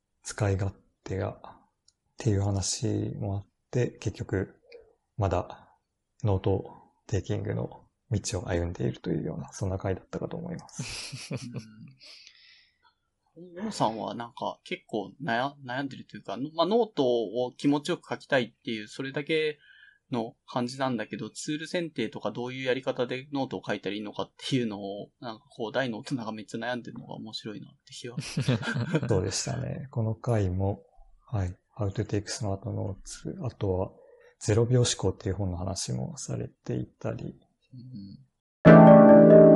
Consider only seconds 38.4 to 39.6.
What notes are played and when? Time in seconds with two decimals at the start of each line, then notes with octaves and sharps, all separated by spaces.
38.65 C#3 E3 A3 D4 G4 D#5
38.87 D5
39.09 D5
39.30 D#5